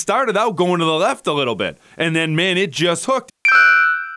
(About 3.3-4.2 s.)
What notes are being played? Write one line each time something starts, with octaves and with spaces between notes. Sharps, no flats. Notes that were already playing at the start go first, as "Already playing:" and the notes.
E6 F#6 G6 D7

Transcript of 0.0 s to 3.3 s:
started out going to the left a little bit. And then man, it just hooked.